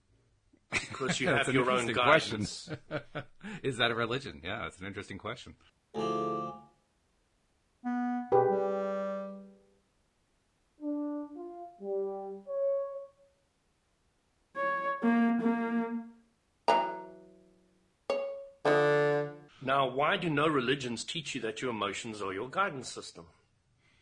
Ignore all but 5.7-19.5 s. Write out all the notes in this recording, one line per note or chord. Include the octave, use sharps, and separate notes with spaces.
D2 F3 E4 G#4 A4 G#5 D6
B3
B2 G4 G#4 B4
G3
D4
F4
G3
C#5
C#5
A#3
A#3
E3 F#3 A#5
C#5
D3 F3 D#4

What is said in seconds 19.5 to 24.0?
Now, why do no religions teach you that your emotions are your guidance system?